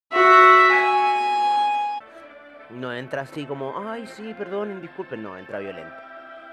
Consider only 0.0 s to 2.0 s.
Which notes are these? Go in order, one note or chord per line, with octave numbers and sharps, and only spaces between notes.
F#4 E5
G#5